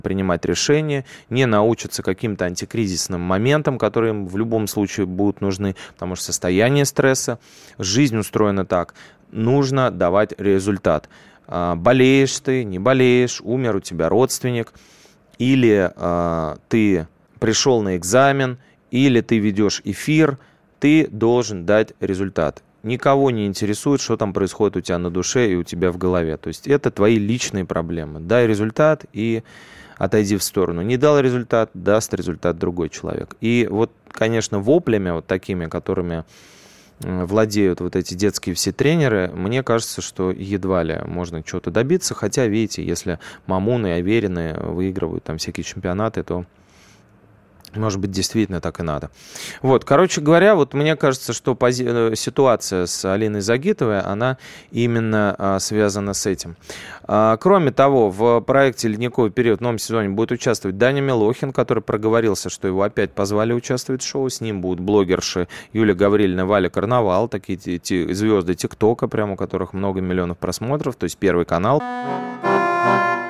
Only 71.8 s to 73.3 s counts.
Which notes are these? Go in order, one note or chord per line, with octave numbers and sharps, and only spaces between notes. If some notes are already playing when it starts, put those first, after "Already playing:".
Already playing: B3
C#3 F#3
C3 E3 G3 F4
B2 G3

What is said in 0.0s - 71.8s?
принимать решения, не научатся каким-то антикризисным моментам, которые им в любом случае будут нужны, потому что состояние стресса, жизнь устроена так, нужно давать результат. А, болеешь ты, не болеешь, умер у тебя родственник, или э, ты пришел на экзамен, или ты ведешь эфир, ты должен дать результат никого не интересует, что там происходит у тебя на душе и у тебя в голове. То есть это твои личные проблемы. Дай результат и отойди в сторону. Не дал результат, даст результат другой человек. И вот, конечно, воплями вот такими, которыми владеют вот эти детские все тренеры, мне кажется, что едва ли можно чего-то добиться. Хотя, видите, если Мамуны и Аверины выигрывают там всякие чемпионаты, то может быть, действительно так и надо. Вот, короче говоря, вот мне кажется, что пози- э, ситуация с Алиной Загитовой, она именно а, связана с этим. А, кроме того, в проекте «Ледниковый период» в новом сезоне будет участвовать Даня Милохин, который проговорился, что его опять позвали участвовать в шоу. С ним будут блогерши Юлия Гаврилина, Валя Карнавал, такие звезды ТикТока, прямо у которых много миллионов просмотров. То есть Первый канал